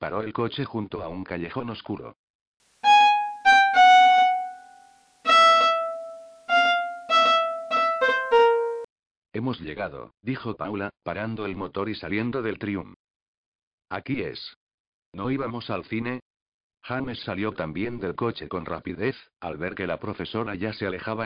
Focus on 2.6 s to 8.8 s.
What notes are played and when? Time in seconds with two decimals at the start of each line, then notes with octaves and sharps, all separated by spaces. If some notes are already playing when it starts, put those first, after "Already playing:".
2.85 G#5
3.45 G5
3.75 F#5
5.27 E5
6.49 F5
7.10 E5
7.71 E5
8.02 C5
8.32 A#4